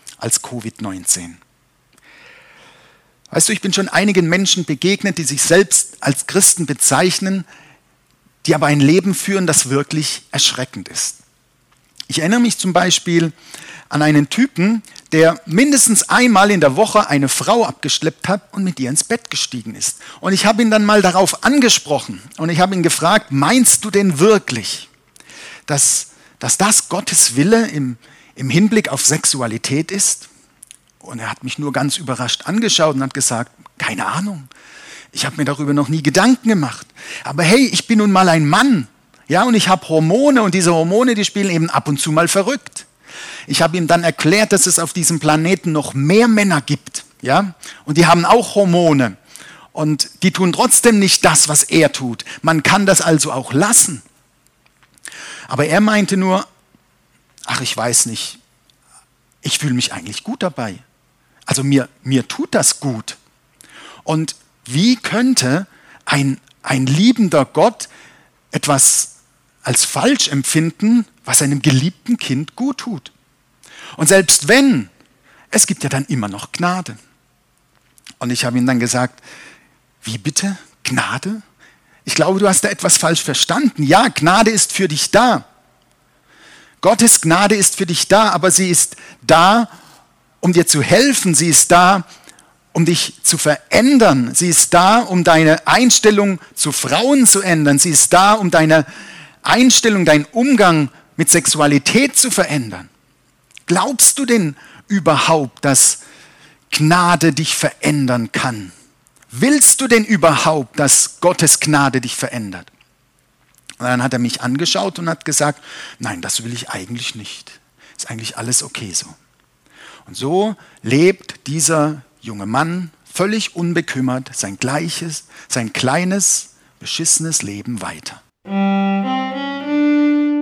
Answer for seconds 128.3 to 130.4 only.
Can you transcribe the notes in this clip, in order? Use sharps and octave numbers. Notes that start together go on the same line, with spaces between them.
G3
C4
C#4
D4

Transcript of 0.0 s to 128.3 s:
als Covid-19. Weißt du, ich bin schon einigen Menschen begegnet, die sich selbst als Christen bezeichnen, die aber ein Leben führen, das wirklich erschreckend ist. Ich erinnere mich zum Beispiel an einen Typen, der mindestens einmal in der Woche eine Frau abgeschleppt hat und mit ihr ins Bett gestiegen ist. Und ich habe ihn dann mal darauf angesprochen und ich habe ihn gefragt, meinst du denn wirklich, dass dass das Gottes Wille im, im Hinblick auf Sexualität ist? Und er hat mich nur ganz überrascht angeschaut und hat gesagt, keine Ahnung. Ich habe mir darüber noch nie Gedanken gemacht. Aber hey, ich bin nun mal ein Mann. Ja, und ich habe Hormone und diese Hormone, die spielen eben ab und zu mal verrückt. Ich habe ihm dann erklärt, dass es auf diesem Planeten noch mehr Männer gibt. Ja, und die haben auch Hormone. Und die tun trotzdem nicht das, was er tut. Man kann das also auch lassen. Aber er meinte nur, ach, ich weiß nicht, ich fühle mich eigentlich gut dabei. Also mir, mir tut das gut. Und wie könnte ein, ein liebender Gott etwas als falsch empfinden, was einem geliebten Kind gut tut? Und selbst wenn, es gibt ja dann immer noch Gnade. Und ich habe ihm dann gesagt, wie bitte? Gnade? Ich glaube, du hast da etwas falsch verstanden. Ja, Gnade ist für dich da. Gottes Gnade ist für dich da, aber sie ist da, um dir zu helfen. Sie ist da, um dich zu verändern. Sie ist da, um deine Einstellung zu Frauen zu ändern. Sie ist da, um deine Einstellung, deinen Umgang mit Sexualität zu verändern. Glaubst du denn überhaupt, dass Gnade dich verändern kann? Willst du denn überhaupt, dass Gottes Gnade dich verändert? Und dann hat er mich angeschaut und hat gesagt, nein, das will ich eigentlich nicht. Ist eigentlich alles okay so. Und so lebt dieser junge Mann völlig unbekümmert sein gleiches, sein kleines, beschissenes Leben weiter.